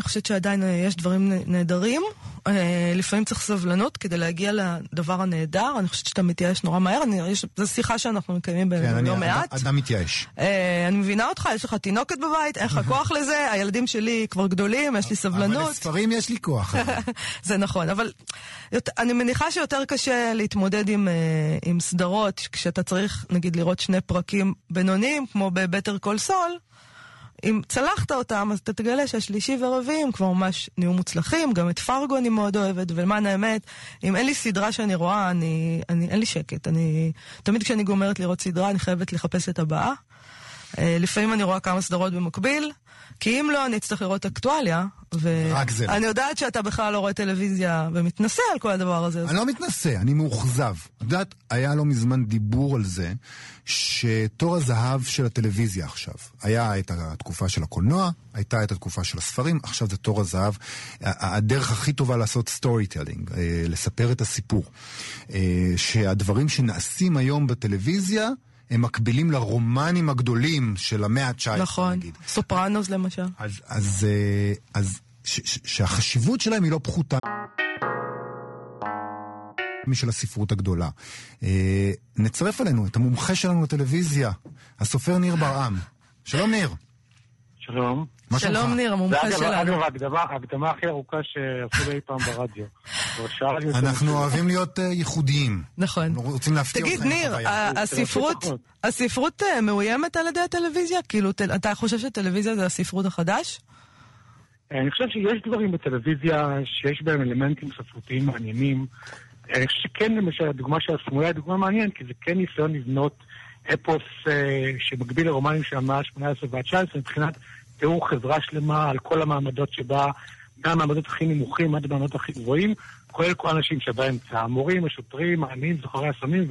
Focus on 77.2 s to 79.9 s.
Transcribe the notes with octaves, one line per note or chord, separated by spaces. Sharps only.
A#2 G#3
D#4 F#4 D#5 G5 A5
B1 C#3 F3 G#3 A#3
G#2 A3
F4 F#4 D5 F#5 A#5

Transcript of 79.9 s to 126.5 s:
משל הספרות הגדולה. אה, נצרף אלינו את המומחה שלנו לטלוויזיה, הסופר ניר ברעם. שלום ניר. שלום. שלום? ניר, המומחה שלנו. אגב, ההקדמה, ההקדמה הכי ארוכה שעשו לי אי פעם ברדיו. אנחנו. אוהבים להיות אה, ייחודיים. נכון. אנחנו רוצים להפתיע תגיד אותך עם ניר. ה- הספרות. הספרות אה, מאוימת על ידי הטלוויזיה? כאילו, אתה חושב שטלוויזיה זה הספרות החדש? אני חושב שיש דברים בטלוויזיה שיש בהם אלמנטים ספרותיים מעניינים. אני חושב שכן, למשל, הדוגמה של הסמויה היא דוגמה מעניינת, כי זה כן ניסיון לבנות אפוס אה, שמקביל לרומנים של המאה ה-18 וה-19 מבחינת תיאור חברה שלמה על כל המעמדות שבה, מהמעמדות הכי נמוכים עד המעמדות הכי גבוהים, כולל כל האנשים שבאמצע, המורים, השוטרים, העניים, זוכרי הסמים